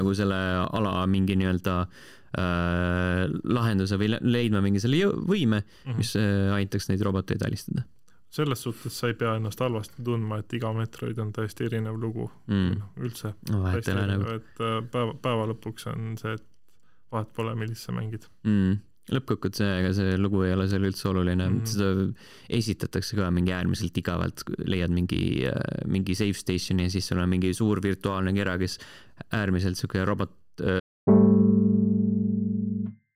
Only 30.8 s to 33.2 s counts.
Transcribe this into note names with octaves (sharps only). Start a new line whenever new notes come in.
G#2 G3 A3